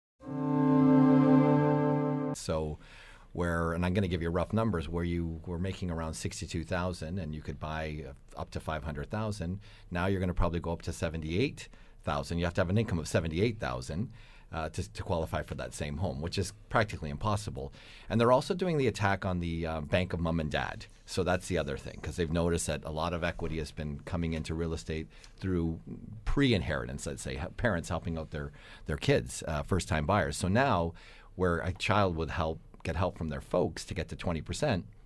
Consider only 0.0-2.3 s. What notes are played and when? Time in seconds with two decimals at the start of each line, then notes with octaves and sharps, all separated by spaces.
0.24 D3 C4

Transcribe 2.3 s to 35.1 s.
So where, and I'm going to give you rough numbers, where you were making around 62,000 and you could buy up to 500,000, now you're going to probably go up to 78,000. You have to have an income of 78,000 uh, to, to qualify for that same home, which is practically impossible. And they're also doing the attack on the uh, bank of mom and dad. So that's the other thing, because they've noticed that a lot of equity has been coming into real estate through pre-inheritance. Let's say parents helping out their their kids, uh, first-time buyers. So now, where a child would help get help from their folks to get to twenty percent,